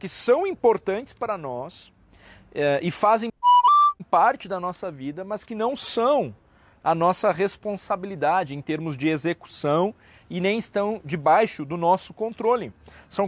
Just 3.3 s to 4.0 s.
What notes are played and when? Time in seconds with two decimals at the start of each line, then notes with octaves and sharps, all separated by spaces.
3.44 B5
3.63 B5
3.68 D6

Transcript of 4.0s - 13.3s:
parte da nossa vida, mas que não são a nossa responsabilidade em termos de execução e nem estão debaixo do nosso controle. São